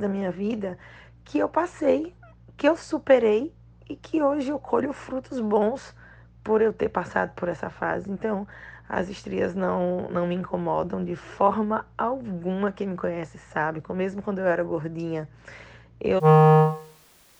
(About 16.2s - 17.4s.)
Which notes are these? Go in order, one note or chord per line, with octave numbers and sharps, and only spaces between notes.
D#3